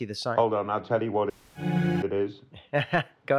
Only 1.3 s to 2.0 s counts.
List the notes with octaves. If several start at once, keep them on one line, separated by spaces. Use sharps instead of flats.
F#2 D3 F3 F#5 G#5